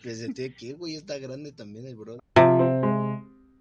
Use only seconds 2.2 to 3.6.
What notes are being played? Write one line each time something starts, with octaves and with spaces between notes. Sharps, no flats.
C3 F3
C4
G#3